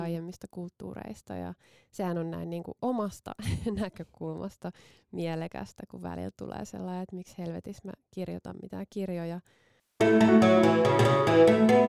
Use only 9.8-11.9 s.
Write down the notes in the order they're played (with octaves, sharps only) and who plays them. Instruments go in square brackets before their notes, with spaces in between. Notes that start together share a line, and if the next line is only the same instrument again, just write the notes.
[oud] A3 [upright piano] E4
[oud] A3
[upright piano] F#4
[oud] F#3
[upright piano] E4
[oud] E3
C#3
B2
C#3
E3
A3
B3